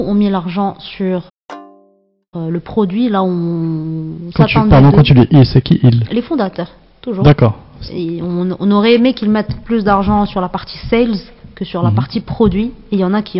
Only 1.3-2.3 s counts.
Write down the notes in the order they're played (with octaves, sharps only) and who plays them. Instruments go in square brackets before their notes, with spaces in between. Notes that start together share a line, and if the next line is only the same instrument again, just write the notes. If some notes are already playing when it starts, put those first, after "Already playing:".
[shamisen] G3 D4 F4